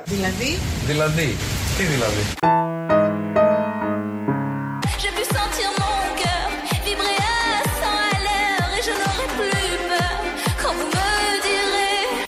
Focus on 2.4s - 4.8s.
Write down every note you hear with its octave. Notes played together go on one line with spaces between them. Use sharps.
E3 A5
G#2 D#5
A3 D#5
G#2
C#3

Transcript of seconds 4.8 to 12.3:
J'ai pu sentir mon cœur vibrer à 100 à l'heure et je n'aurai plus peur quand vous me direz.